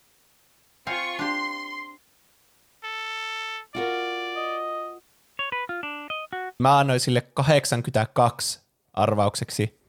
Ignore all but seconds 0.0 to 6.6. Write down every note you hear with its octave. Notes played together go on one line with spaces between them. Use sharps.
C4 F4 F5 G#5 C#6
D4 G4 C6
A4
F4 F#4 A#4 D5
D#5
C#5
B4
F4
D4
D#5
F#4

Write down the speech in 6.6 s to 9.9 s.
mä annoin sille 82 arvaukseksi,